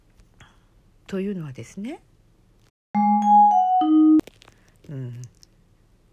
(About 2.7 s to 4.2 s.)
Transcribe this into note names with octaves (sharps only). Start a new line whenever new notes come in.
G#3
G#5
F#5
D#4